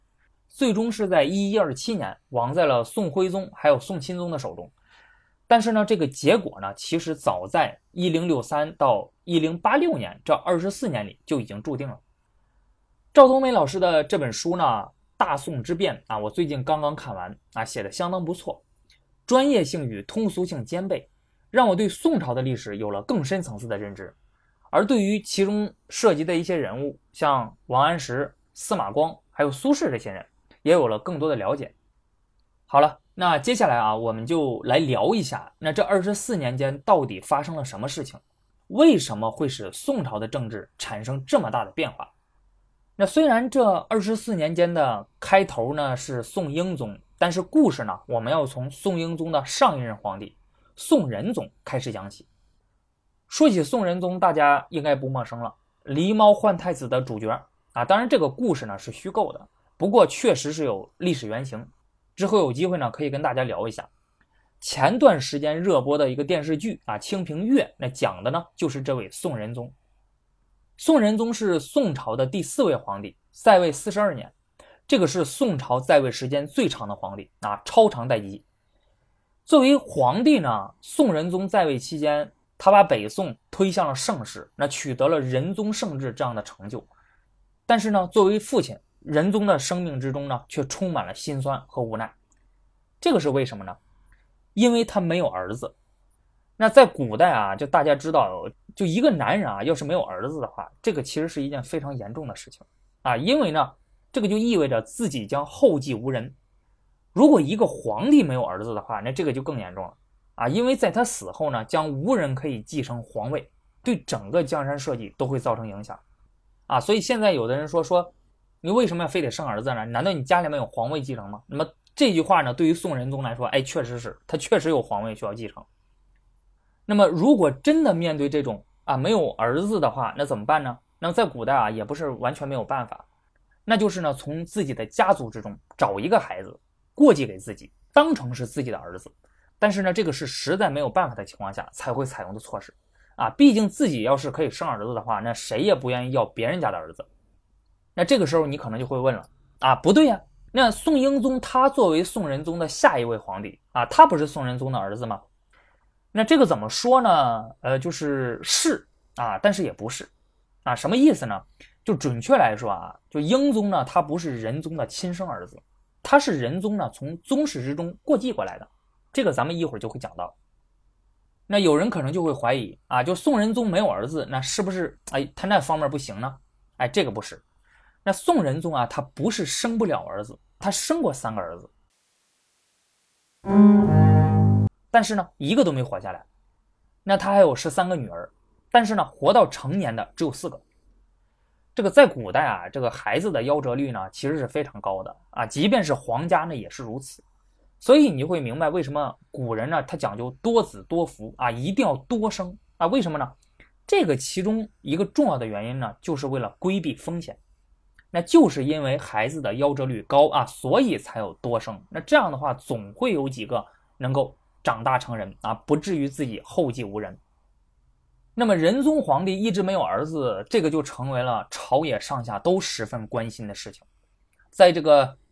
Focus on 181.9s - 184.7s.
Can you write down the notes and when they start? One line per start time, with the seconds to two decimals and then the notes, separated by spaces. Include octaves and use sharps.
183.45 G3 G#3
183.85 G#1 D#3
184.25 G#1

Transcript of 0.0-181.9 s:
最终是在一一二七年亡在了宋徽宗还有宋钦宗的手中。但是呢，这个结果呢，其实早在一零六三到一零八六年这二十四年里就已经注定了。赵冬梅老师的这本书呢，《大宋之变》啊，我最近刚刚看完啊，写的相当不错，专业性与通俗性兼备，让我对宋朝的历史有了更深层次的认知，而对于其中涉及的一些人物，像王安石、司马光还有苏轼这些人，也有了更多的了解。好了。那接下来啊，我们就来聊一下，那这二十四年间到底发生了什么事情？为什么会使宋朝的政治产生这么大的变化？那虽然这二十四年间的开头呢是宋英宗，但是故事呢，我们要从宋英宗的上一任皇帝宋仁宗开始讲起。说起宋仁宗，大家应该不陌生了，《狸猫换太子》的主角啊。当然，这个故事呢是虚构的，不过确实是有历史原型。之后有机会呢，可以跟大家聊一下前段时间热播的一个电视剧啊，《清平乐》，那讲的呢就是这位宋仁宗。宋仁宗是宋朝的第四位皇帝，在位四十二年，这个是宋朝在位时间最长的皇帝啊，超长待机。作为皇帝呢，宋仁宗在位期间，他把北宋推向了盛世，那取得了仁宗盛治这样的成就。但是呢，作为父亲。仁宗的生命之中呢，却充满了心酸和无奈。这个是为什么呢？因为他没有儿子。那在古代啊，就大家知道，就一个男人啊，要是没有儿子的话，这个其实是一件非常严重的事情啊。因为呢，这个就意味着自己将后继无人。如果一个皇帝没有儿子的话，那这个就更严重了啊。因为在他死后呢，将无人可以继承皇位，对整个江山社稷都会造成影响啊。所以现在有的人说说。你为什么要非得生儿子呢？难道你家里面有皇位继承吗？那么这句话呢，对于宋仁宗来说，哎，确实是他确实有皇位需要继承。那么如果真的面对这种啊没有儿子的话，那怎么办呢？那么在古代啊，也不是完全没有办法，那就是呢从自己的家族之中找一个孩子过继给自己，当成是自己的儿子。但是呢，这个是实在没有办法的情况下才会采用的措施啊。毕竟自己要是可以生儿子的话，那谁也不愿意要别人家的儿子。那这个时候你可能就会问了啊，不对呀，那宋英宗他作为宋仁宗的下一位皇帝啊，他不是宋仁宗的儿子吗？那这个怎么说呢？呃，就是是啊，但是也不是啊，什么意思呢？就准确来说啊，就英宗呢，他不是仁宗的亲生儿子，他是仁宗呢从宗室之中过继过来的，这个咱们一会儿就会讲到。那有人可能就会怀疑啊，就宋仁宗没有儿子，那是不是哎他那方面不行呢？哎，这个不是。那宋仁宗啊，他不是生不了儿子，他生过三个儿子，